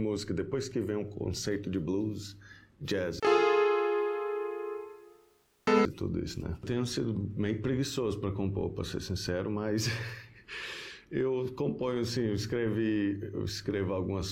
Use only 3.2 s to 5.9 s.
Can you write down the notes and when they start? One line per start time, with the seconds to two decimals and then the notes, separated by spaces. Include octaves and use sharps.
3.23 F4 G#4 A4
5.67 G#3 B3 A4